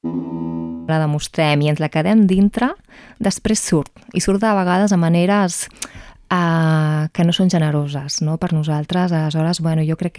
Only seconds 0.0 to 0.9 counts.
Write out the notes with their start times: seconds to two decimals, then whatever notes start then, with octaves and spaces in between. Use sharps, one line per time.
0.04 E2
0.12 F2
0.19 E2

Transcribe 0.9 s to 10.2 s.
la demostrem i ens la quedem dintre, després surt, i surt de vegades a maneres uh, que no són generoses no? per nosaltres. Aleshores, bueno, jo crec